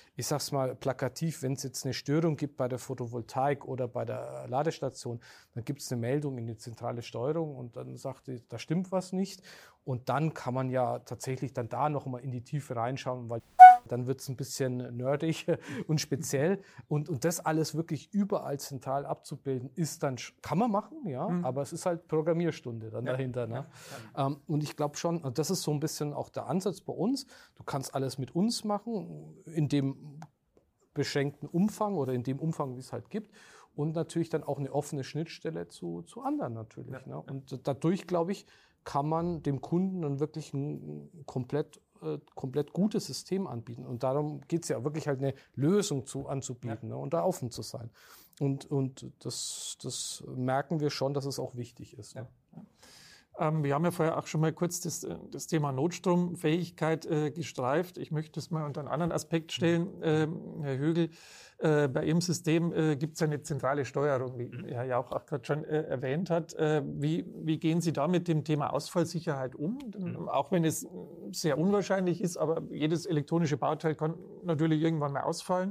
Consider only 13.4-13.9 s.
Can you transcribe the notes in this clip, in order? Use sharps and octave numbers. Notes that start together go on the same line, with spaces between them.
F#5